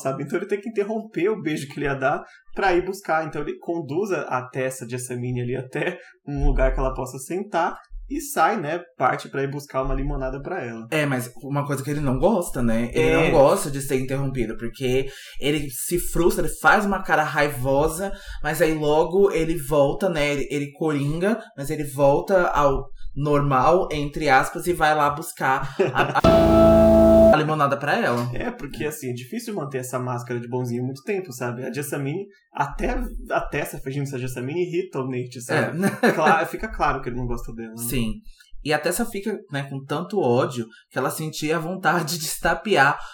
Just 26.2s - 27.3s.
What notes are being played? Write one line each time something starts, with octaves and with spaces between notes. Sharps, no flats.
A1 E2 E5